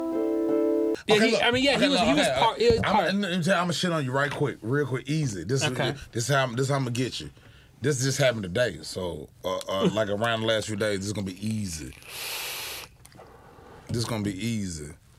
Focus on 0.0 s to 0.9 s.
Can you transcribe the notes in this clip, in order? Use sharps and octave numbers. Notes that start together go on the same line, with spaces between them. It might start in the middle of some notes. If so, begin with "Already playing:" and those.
Already playing: C4 E4
D4 A4 C5
D4 A4 C5